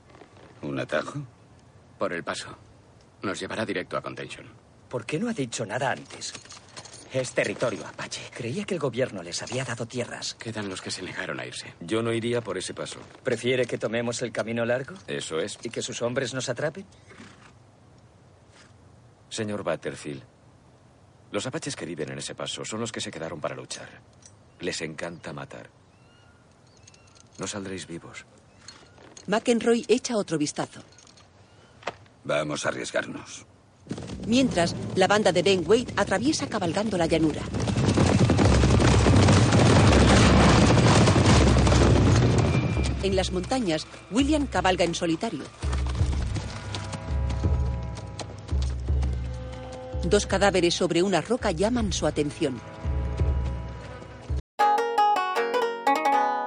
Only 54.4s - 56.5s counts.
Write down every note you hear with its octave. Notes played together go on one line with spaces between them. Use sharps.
C#3 F#3 A#3 G#4
A#4
G#4
F#4
C#3 F#3 A#3 A#4
B4
A#4
C#4
D#4
C#4
B2 G#3 B3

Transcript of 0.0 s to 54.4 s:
¿Un atajo? Por el paso. Nos llevará directo a Contention. ¿Por qué no ha dicho nada antes? Es territorio apache. Creía que el gobierno les había dado tierras. Quedan los que se negaron a irse. Yo no iría por ese paso. ¿Prefiere que tomemos el camino largo? Eso es. ¿Y que sus hombres nos atrapen? Señor Butterfield, los apaches que viven en ese paso son los que se quedaron para luchar. Les encanta matar. No saldréis vivos. McEnroy echa otro vistazo. Vamos a arriesgarnos. Mientras, la banda de Ben Wade atraviesa cabalgando la llanura. En las montañas, William cabalga en solitario. Dos cadáveres sobre una roca llaman su atención.